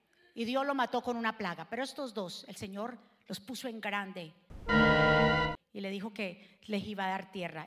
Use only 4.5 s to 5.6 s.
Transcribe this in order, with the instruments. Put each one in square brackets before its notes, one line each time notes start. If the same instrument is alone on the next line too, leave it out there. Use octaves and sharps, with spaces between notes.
[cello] D2 [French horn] D#3 [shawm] A#4 [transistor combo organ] B4 F5 B5